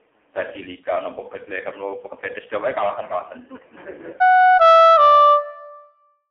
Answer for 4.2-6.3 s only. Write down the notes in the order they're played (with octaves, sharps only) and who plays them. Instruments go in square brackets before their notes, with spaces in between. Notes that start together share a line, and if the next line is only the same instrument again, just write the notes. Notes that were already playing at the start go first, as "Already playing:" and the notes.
Already playing: [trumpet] F#5
E5
D5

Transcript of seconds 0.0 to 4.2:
Basilika, nopo Bethlehem, nopo Bethesda, kawasan-kawasan.